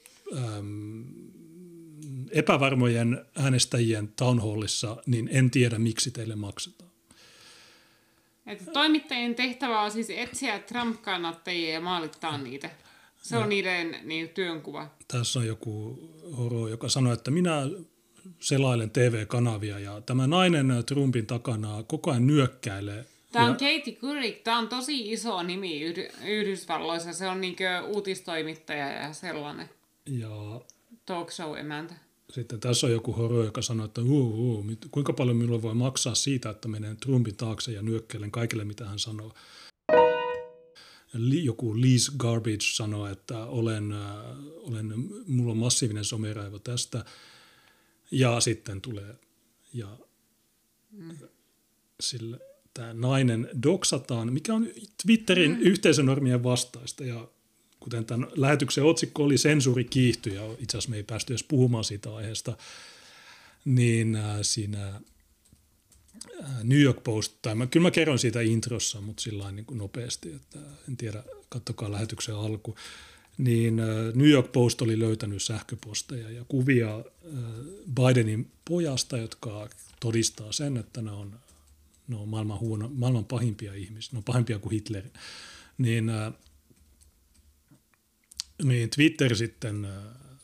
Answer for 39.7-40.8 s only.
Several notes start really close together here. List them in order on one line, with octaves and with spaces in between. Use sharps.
D#5 B4 A#5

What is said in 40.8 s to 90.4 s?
Li- Joku Liz Garbage sanoi, että olen, äh, olen, mulla on massiivinen someraivo tästä. Ja sitten tulee, ja sille, tämä nainen doksataan, mikä on Twitterin mm. yhteisönormien vastaista. Ja kuten tämän lähetyksen otsikko oli sensuuri kiihtyy, ja itse asiassa me ei päästy edes puhumaan siitä aiheesta, niin äh, siinä äh, New York Post, tai mä, kyllä mä kerron siitä introssa, mutta sillä niin kuin nopeasti, että en tiedä, kattokaa lähetyksen alku, niin äh, New York Post oli löytänyt sähköposteja ja kuvia äh, Bidenin pojasta, jotka todistaa sen, että ne on, ne on maailman, huono, maailman pahimpia ihmisiä, ne on pahimpia kuin Hitler. Niin, äh, niin Twitter sitten